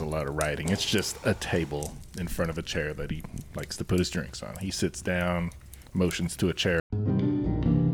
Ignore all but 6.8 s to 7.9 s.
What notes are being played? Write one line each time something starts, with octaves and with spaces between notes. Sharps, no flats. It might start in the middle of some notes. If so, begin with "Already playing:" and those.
G#2
C3 D#3 F#3 G3
B2 D4
A#1 F#2 D#3
C3 E3 A#3 D4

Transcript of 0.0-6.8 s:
lot of writing. It's just a table in front of a chair that he likes to put his drinks on. He sits down, motions to a chair